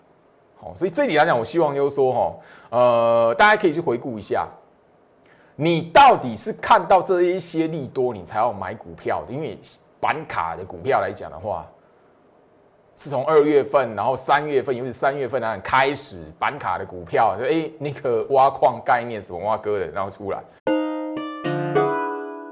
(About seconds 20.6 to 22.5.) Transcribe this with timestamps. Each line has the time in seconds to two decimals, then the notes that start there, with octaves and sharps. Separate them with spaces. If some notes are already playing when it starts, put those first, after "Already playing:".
20.67 D#4 C5 F5 A5
21.17 D5
21.44 D3 F3 D#5
21.75 D4 E4 G#4 B4 F#5 D#6